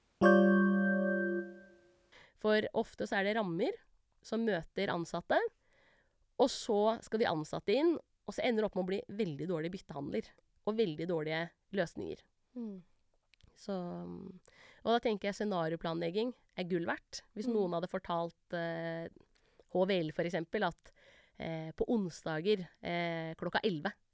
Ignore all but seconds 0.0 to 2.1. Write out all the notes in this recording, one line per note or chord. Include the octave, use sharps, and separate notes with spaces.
G3 F4 C#5 D5 G6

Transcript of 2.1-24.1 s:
For ofte så er det rammer som møter ansatte, og så skal de ansatte inn, og så ender det opp med å bli veldig dårlige byttehandler. Og veldig dårlige løsninger. Mm. Så, og da tenker jeg scenarioplanlegging er gull verdt. Hvis Mm. noen hadde fortalt eh, HVL eksempel at eh, på onsdager eh, klokka 11,